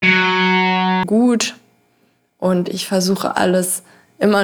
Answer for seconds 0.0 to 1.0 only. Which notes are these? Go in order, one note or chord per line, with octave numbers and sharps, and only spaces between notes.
F#3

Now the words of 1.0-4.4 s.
gut. Und ich versuche alles immer